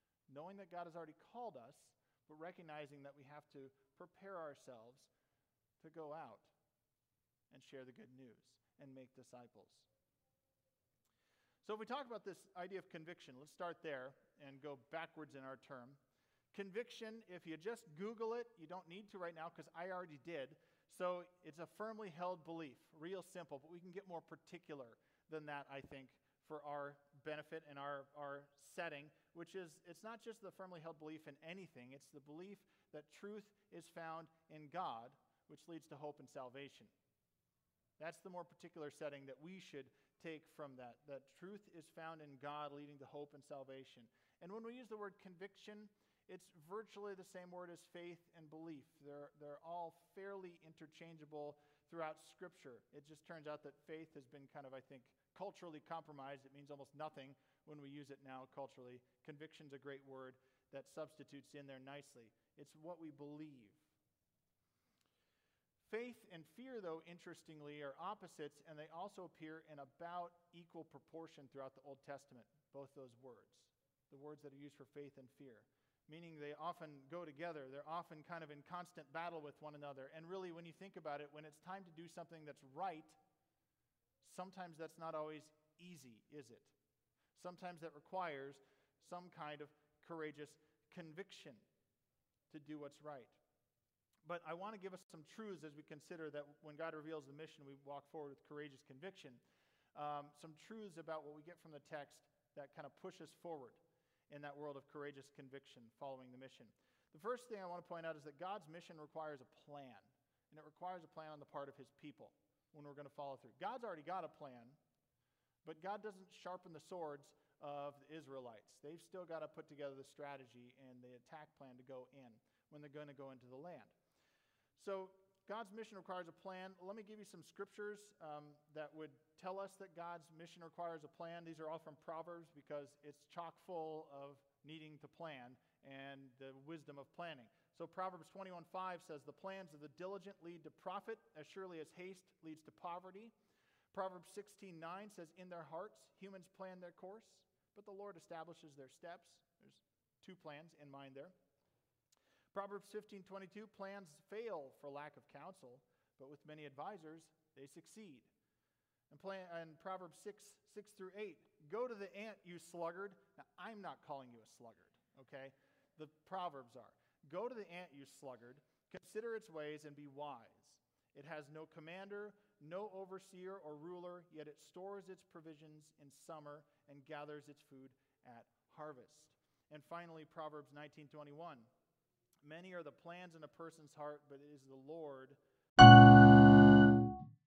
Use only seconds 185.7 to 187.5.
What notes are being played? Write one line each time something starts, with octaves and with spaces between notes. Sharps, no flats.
C#2 A#2 A#3 F#5 C#6 F#6